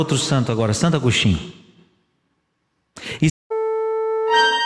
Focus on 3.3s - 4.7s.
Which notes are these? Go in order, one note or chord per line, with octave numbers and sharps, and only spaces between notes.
A4
A#5 G6